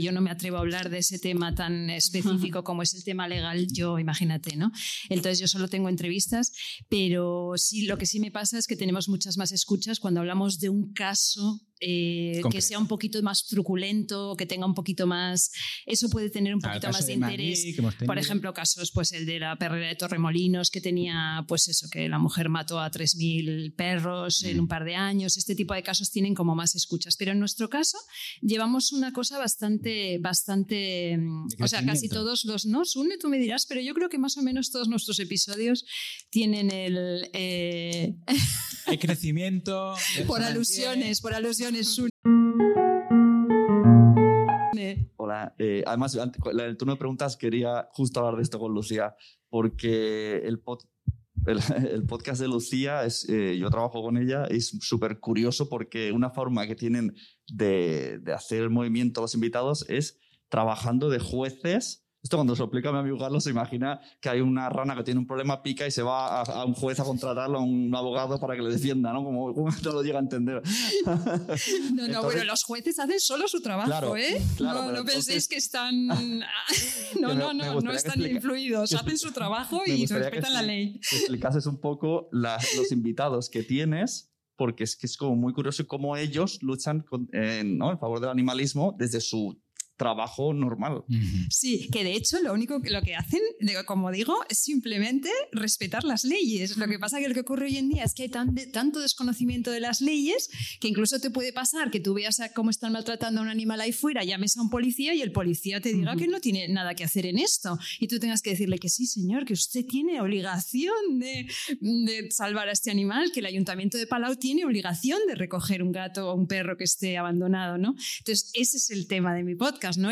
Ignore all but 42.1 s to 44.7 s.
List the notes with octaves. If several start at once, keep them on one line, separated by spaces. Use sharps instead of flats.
A#3
G#4
F#4
A#3
A4
G#3
A#2
A4
G#5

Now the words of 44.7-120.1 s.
Hola, eh, además, en el turno de preguntas quería justo hablar de esto con Lucía, porque el pod el, el podcast de Lucía, eh, yo trabajo con ella, es súper curioso porque una forma que tienen de, de hacer movimiento los invitados es trabajando de jueces esto cuando se lo explica a mi amigo Carlos, se imagina que hay una rana que tiene un problema, pica y se va a, a un juez a contratarlo, a un abogado para que le defienda, ¿no? Como, como no lo llega a entender. No, no, Entonces- bueno, los jueces hacen solo su trabajo, Claro, ¿eh? claro, no penséis que están. no, no, no, no están explica- influidos, hacen su trabajo y que respetan la ley. que explicases un poco la- los invitados que tienes, porque es que es como muy curioso cómo ellos luchan con- en, ¿no? en favor del animalismo desde su trabajo normal. Sí, que de hecho lo único que lo que hacen, como digo, es simplemente respetar las leyes. Lo que pasa que lo que ocurre hoy en día es que hay tan de- tanto desconocimiento de las leyes que incluso te puede pasar que tú veas a cómo están maltratando a un animal ahí fuera, llames a un policía y el policía te diga que no tiene nada que hacer en esto y tú tengas que decirle que sí, señor, que usted tiene obligación de, de salvar a este animal, que el ayuntamiento de Palau tiene obligación de recoger un gato o un perro que esté abandonado, ¿no? Entonces, ese es el tema de mi podcast, ¿no?